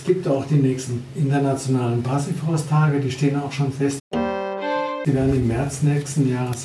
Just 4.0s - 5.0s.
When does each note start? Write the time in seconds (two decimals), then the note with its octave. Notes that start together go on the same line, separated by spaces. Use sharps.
4.13 D#2 G3 C5
4.60 D4 A4 C5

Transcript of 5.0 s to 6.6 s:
die werden im März nächsten Jahres